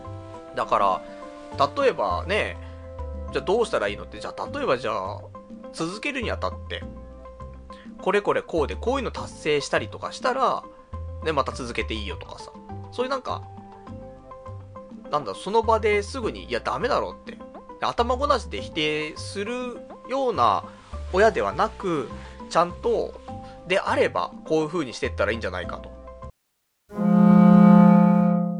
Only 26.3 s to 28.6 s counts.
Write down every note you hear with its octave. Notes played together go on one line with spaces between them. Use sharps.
F3 G#3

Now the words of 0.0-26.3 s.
だから、例えばね、じゃあどうしたらいいのって、じゃあ例えばじゃあ、続けるにあたって、これこれこうでこういうの達成したりとかしたら、ね、また続けていいよとかさ。そういうなんか、なんだ、その場ですぐに、いやダメだろって。頭ごなしで否定するような親ではなく、ちゃんと、であれば、こういう風にしてったらいいんじゃないかと。